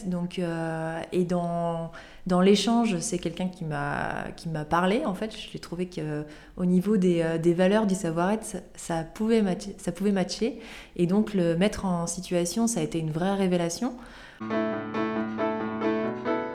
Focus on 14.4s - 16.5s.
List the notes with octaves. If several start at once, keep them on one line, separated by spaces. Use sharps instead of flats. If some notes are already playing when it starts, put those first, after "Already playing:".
Already playing: A2
A3 E4
A2
A3 E4
A2
A3 E4 A4
A2
A3 E4 A4
B2
B3 E4 A4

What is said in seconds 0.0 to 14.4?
Donc, euh, et dans, dans l'échange, c'est quelqu'un qui m'a, parlé, en fait. J'ai trouvé qu'au niveau des, euh, des, valeurs du savoir-être, ça, pouvait matcher, ça pouvait matcher. Et donc, le mettre en situation, ça a été une vraie révélation.